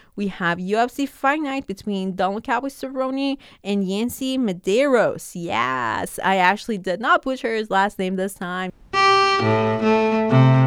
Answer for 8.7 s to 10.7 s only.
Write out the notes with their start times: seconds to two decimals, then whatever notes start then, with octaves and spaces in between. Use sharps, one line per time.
8.94 G4
9.43 A2
9.83 A3
10.29 C3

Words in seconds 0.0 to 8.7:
we have UFC Fight Night between Donald Cowboy Cerrone and Yancy Medeiros. Yes, I actually did not butcher his last name this time.